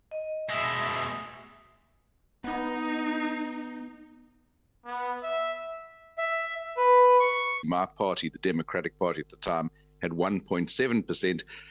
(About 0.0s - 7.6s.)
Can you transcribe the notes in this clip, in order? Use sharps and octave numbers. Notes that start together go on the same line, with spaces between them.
D#5
B2 G#3 E5 D#6
B3 D#4
B3
E5
E5
B4
C#6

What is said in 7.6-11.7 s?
My party, the Democratic Party at the time, had 1.7%.